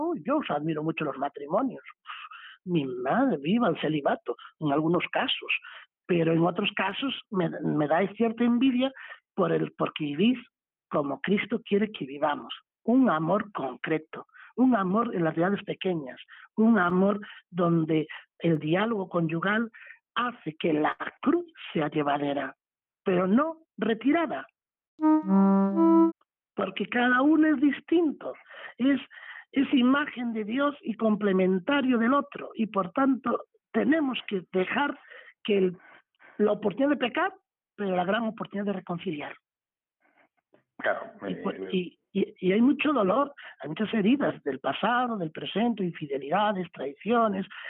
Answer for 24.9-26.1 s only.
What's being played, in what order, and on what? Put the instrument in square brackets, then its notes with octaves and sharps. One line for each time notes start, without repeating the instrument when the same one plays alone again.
[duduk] D#4
G3
E4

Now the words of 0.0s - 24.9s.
yo os admiro mucho los matrimonios. Mi madre, viva el celibato, en algunos casos. Pero en otros casos me, me da cierta envidia por el, porque vivís como Cristo quiere que vivamos. Un amor concreto, un amor en las realidades pequeñas, un amor donde el diálogo conyugal hace que la cruz sea llevadera, pero no retirada,